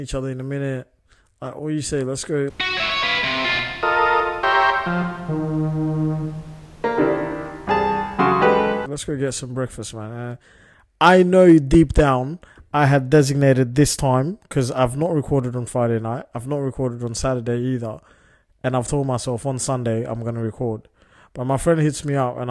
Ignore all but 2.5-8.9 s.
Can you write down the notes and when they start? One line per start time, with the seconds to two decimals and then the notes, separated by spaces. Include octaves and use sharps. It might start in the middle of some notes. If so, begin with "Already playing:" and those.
2.60 F#4
2.77 C#5 E5
2.89 C#5
3.03 B4 F5
3.24 C3
3.44 B2 F4
3.83 F4 A4 A#4 D#5
4.43 G4 C#5 E5 G5 A#5 C6
4.86 F3
5.28 D#3
6.84 A#3
6.97 C3 D#3 D4 E4
7.67 C2 G#4 A5
8.19 F#2 C#3 F#4 C6
8.41 G#3 G4 A4 B4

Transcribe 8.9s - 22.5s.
Let's go get some breakfast, man. Uh, I know deep down I had designated this time because I've not recorded on Friday night. I've not recorded on Saturday either, and I've told myself on Sunday I'm gonna record. But my friend hits me out, and